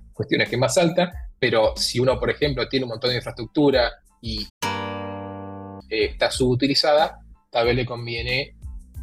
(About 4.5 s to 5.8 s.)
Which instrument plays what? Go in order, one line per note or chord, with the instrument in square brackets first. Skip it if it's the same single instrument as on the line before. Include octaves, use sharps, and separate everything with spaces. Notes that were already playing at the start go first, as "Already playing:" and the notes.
[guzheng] G2 A#3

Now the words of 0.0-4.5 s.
cuestiones que más salta, pero si uno, por ejemplo, tiene un montón de infraestructura y